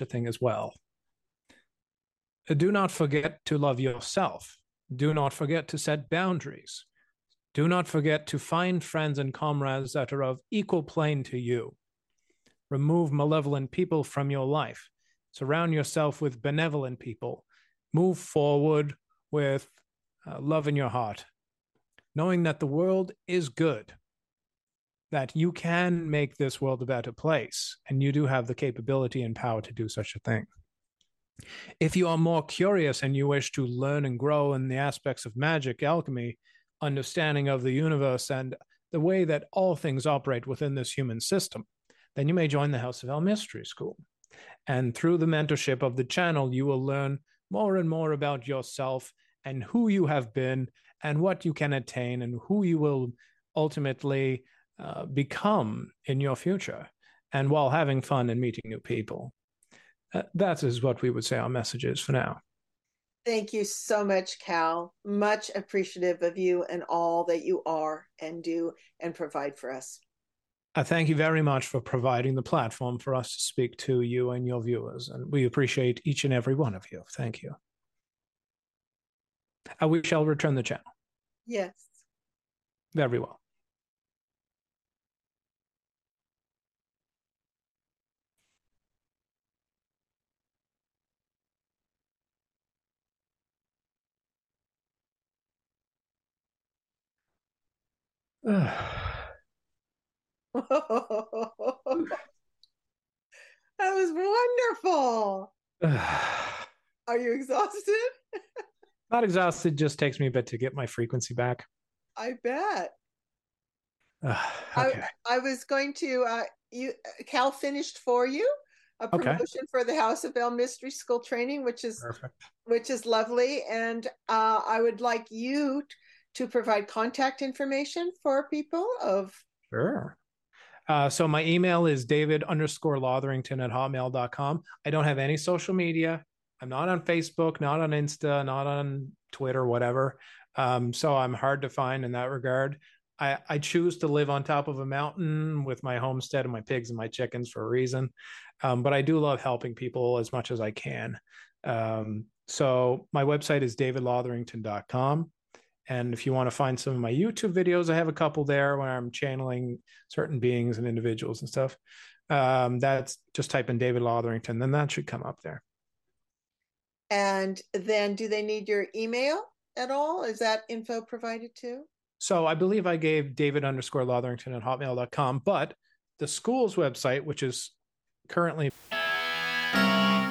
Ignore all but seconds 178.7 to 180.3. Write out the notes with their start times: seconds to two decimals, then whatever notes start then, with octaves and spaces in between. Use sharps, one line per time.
178.92 B3 E5 G#5
179.73 C2 C#3 A#4 C#5 E5